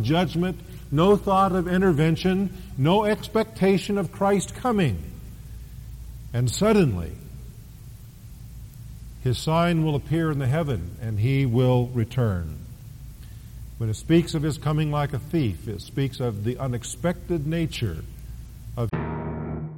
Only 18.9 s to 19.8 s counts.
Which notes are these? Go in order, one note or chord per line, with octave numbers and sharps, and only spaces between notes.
D1 D#2 D#3